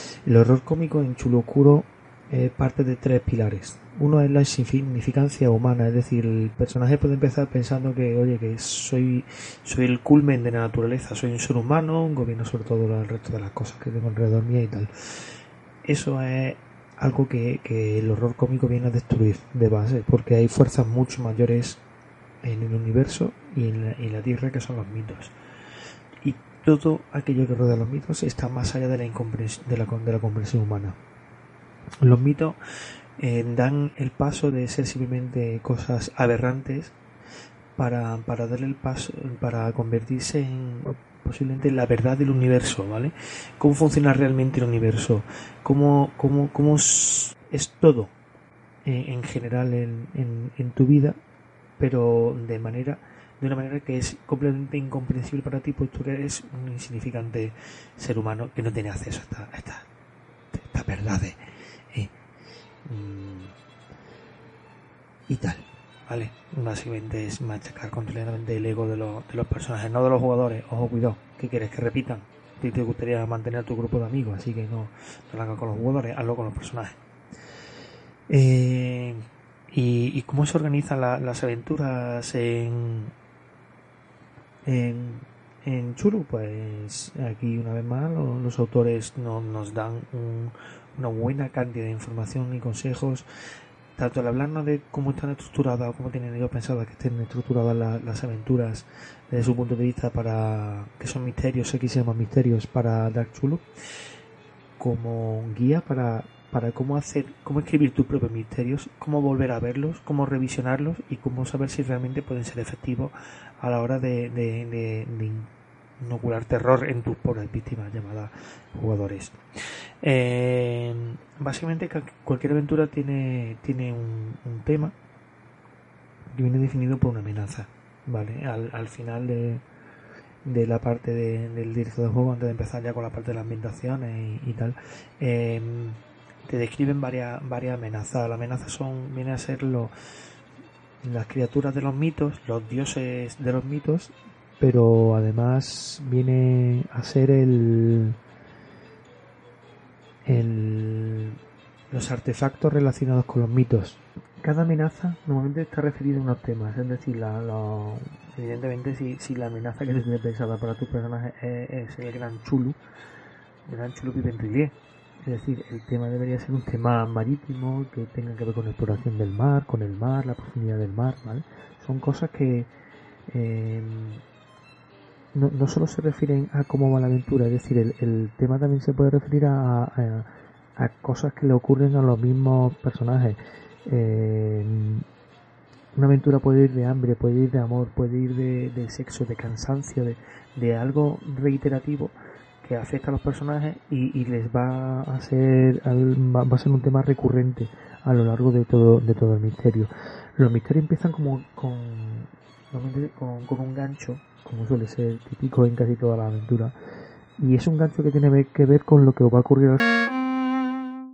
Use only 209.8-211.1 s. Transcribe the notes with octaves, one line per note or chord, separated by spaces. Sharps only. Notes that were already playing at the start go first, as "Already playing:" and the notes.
Already playing: A#3 C#5
C4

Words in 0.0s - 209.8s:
El horror cómico en Chulo Oscuro es parte de tres pilares. Uno es la insignificancia humana, es decir, el personaje puede empezar pensando que, oye, que soy, soy el culmen de la naturaleza, soy un ser humano, un gobierno sobre todo el resto de las cosas que tengo alrededor mía y tal. Eso es algo que, que el horror cómico viene a destruir de base, porque hay fuerzas mucho mayores en el universo y en la, tierra que son los mitos. Y todo aquello que rodea los mitos está más allá de la, de la, de la comprensión humana. Los mitos eh, dan el paso de ser simplemente cosas aberrantes para, para darle el paso, para convertirse en posiblemente la verdad del universo, ¿vale? Cómo funciona realmente el universo, cómo, cómo, cómo es, todo eh, en general en, tu vida pero de manera de una manera que es completamente incomprensible para ti, pues tú eres un insignificante ser humano que no tiene acceso a estas esta, verdades ¿eh? mm, y tal. ¿Vale? Básicamente es machacar completamente el ego de, los, de los personajes, no de los jugadores. Ojo, cuidado, ¿qué quieres? Que repitan. Si te gustaría mantener tu grupo de amigos, así que no, no lo hagas con los jugadores, hazlo con los personajes. Eh, y, cómo se organizan las aventuras en, en, en Chulu. Pues aquí una vez más los, autores nos dan una buena cantidad de información y consejos tanto al hablarnos de cómo están estructuradas o cómo tienen ellos pensado que estén estructuradas las aventuras desde su punto de vista para que son misterios, X se llaman misterios para Dark Chulu, como guía para para cómo hacer, cómo escribir tus propios misterios, cómo volver a verlos, cómo revisionarlos y cómo saber si realmente pueden ser efectivos a la hora de, inocular terror en tus pobres víctimas llamadas jugadores. Eh, básicamente cualquier aventura tiene, tiene un, tema que viene definido por una amenaza, ¿vale? Al, final de, la parte del director del juego, antes de empezar ya con la parte de las ambientaciones y, tal, eh, te describen varias, varias amenazas. Las amenazas son, viene a ser lo, las criaturas de los mitos, los dioses de los mitos, pero además viene a ser el, el los artefactos relacionados con los mitos. Cada amenaza normalmente está referida a unos temas, es decir, la, evidentemente si, si, la amenaza que se tiene pensada para tu personaje es, el gran Chulu, el gran Chulu en es decir, el tema debería ser un tema marítimo que tenga que ver con la exploración del mar, con el mar, la profundidad del mar, ¿vale? Son cosas que eh, no, solo se refieren a cómo va la aventura, es decir, el, tema también se puede referir a, a, cosas que le ocurren a los mismos personajes. Eh, una aventura puede ir de hambre, puede ir de amor, puede ir de, de sexo, de cansancio, de, de algo reiterativo que afecta a los personajes y, les va a ser va, a ser un tema recurrente a lo largo de todo de todo el misterio los misterios empiezan como con con, un gancho como suele ser típico en casi toda la aventura Y es un gancho que tiene que ver con lo que va a ocurrir al